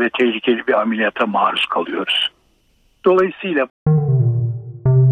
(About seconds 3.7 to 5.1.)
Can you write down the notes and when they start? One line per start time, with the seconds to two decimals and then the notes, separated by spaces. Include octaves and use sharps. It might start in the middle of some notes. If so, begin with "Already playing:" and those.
3.86 D#3
3.97 D3
4.08 C3
4.20 A#2
4.85 C3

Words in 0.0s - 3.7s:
ve tehlikeli bir ameliyata maruz kalıyoruz? Dolayısıyla